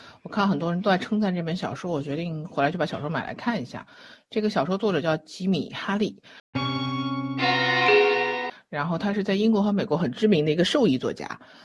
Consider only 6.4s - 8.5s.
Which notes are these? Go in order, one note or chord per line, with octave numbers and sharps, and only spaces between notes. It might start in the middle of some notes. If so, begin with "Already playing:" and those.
C3 C#4 C#6
B3 F4 F#4 A#5
G#4 D7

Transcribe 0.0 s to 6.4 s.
我看很多人都在称赞这本小说，我决定回来就把小说买来看一下。这个小说作者叫吉米·哈利，